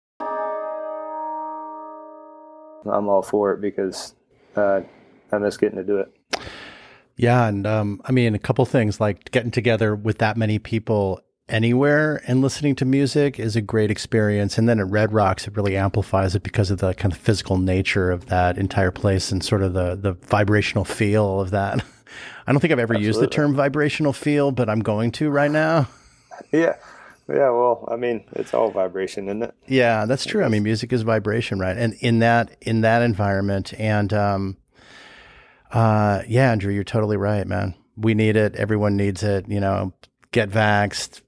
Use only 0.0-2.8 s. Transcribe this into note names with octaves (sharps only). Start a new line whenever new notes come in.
D#4 G#4 D5